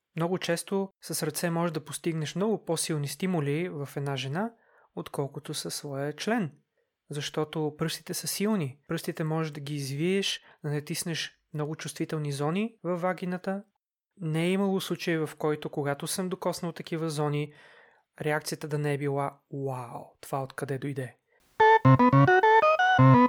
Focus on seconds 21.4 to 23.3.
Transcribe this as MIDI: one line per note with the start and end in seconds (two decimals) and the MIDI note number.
21.60 21.77 69
21.85 21.94 48
21.99 22.09 59
22.13 22.24 49
22.28 22.39 66
22.43 22.59 69
22.62 22.75 75
22.79 22.98 78
22.99 23.14 48
23.14 23.26 59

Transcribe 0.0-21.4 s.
Много често с ръце можеш да постигнеш много по-силни стимули в една жена, отколкото със своя член. Защото пръстите са силни. Пръстите можеш да ги извиеш, да натиснеш много чувствителни зони във вагината. Не е имало случай, в който когато съм докоснал такива зони, реакцията да не е била «Вау, това откъде дойде».